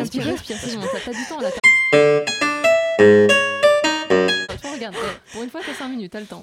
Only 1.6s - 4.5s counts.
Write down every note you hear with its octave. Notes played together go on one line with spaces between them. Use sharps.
C6
D3
G#5
D4
E5
G#2
C#5
D5
D#4
F#2
G#5